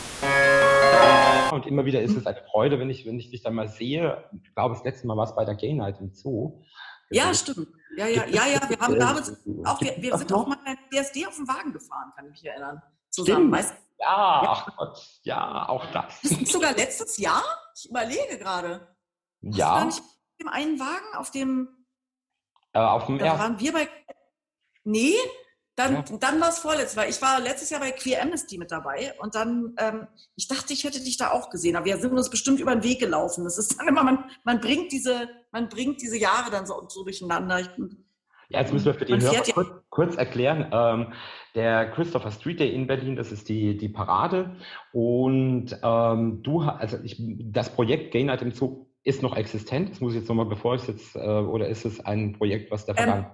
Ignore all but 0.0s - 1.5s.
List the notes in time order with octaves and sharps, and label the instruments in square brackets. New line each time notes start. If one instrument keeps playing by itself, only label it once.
[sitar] C#3 [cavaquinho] G#5
[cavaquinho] C5
C#6
F5
[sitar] A#2
[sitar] C3 [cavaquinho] G#5
[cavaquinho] C5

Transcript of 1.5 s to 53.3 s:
Und immer wieder ist es eine Freude, wenn ich, wenn ich dich dann mal sehe. Ich glaube, das letzte Mal war es bei der Gay Night im Zoo. Ja, stimmt. Ja, ja, ja, ja. Wir haben damals auch, wir, wir sind auch mal ein DSD auf dem Wagen gefahren, kann ich mich erinnern. Zusammen. Weißt, ja, ach Gott, ja, auch das. Das ist sogar letztes Jahr? Ich überlege gerade. Ja. War nicht auf dem einen Wagen, auf dem. Äh, auf dem da ersten. waren wir bei. Nee, dann, ja. dann war es vorletztes, weil ich war letztes Jahr bei Queer Amnesty mit dabei und dann, ähm, ich dachte, ich hätte dich da auch gesehen, aber wir sind uns bestimmt über den Weg gelaufen. Das ist dann immer, man, man bringt diese, man bringt diese Jahre dann so, so durcheinander. Ich, ja, jetzt müssen wir für die Hörer kurz, kurz, erklären. Ähm, der Christopher Street Day in Berlin, das ist die, die Parade. Und ähm, du, also ich, das Projekt Gay Night im Zug ist noch existent. Das muss ich jetzt nochmal, bevor ich jetzt, äh, oder ist es ein Projekt, was der Vergangenheit?